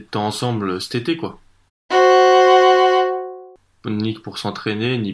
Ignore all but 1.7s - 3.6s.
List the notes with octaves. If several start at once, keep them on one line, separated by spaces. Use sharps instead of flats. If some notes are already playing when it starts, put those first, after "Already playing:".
F#4 C5